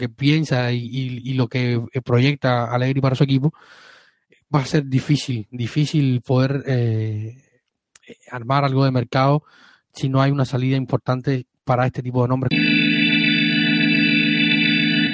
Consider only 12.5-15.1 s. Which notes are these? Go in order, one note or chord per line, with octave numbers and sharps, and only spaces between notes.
D3 E3 A3 B3 D4